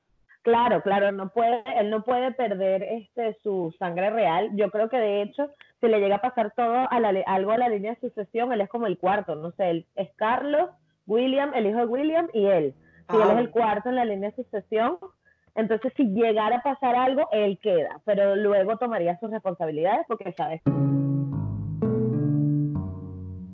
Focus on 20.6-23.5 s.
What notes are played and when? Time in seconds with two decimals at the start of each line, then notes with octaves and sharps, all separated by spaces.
20.66 C#3 E3 C#4
21.32 G#1
21.82 B2 A3
22.13 D3
22.75 F#2